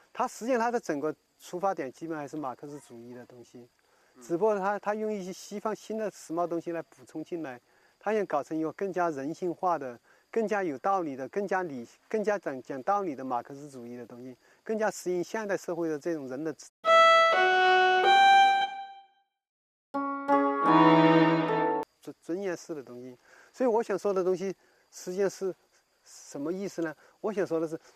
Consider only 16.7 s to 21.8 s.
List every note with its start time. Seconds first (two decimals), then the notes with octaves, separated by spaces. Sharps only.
16.86 E5
17.35 F#4
18.05 G5
19.94 C#4
20.28 C#4 G#4
20.66 E3 B3 D#4 G#5
21.48 A4